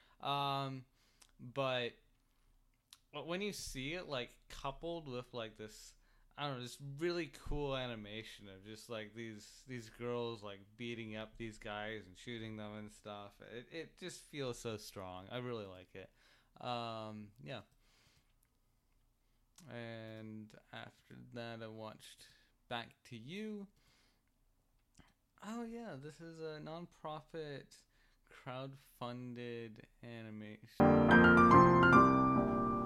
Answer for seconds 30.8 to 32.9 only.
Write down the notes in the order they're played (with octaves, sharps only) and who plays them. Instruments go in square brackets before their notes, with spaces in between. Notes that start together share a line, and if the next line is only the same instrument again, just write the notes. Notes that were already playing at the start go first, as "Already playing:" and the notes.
Already playing: [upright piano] F2 D3 G3 A#3 [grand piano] G5
[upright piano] F2 F3 A#3 [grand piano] G6
[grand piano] F6
D6
[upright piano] C2 C3 F3 C4 [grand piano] C6
[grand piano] F6
[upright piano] C2 C3 G3 [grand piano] D6
[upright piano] A#1 A#2 G3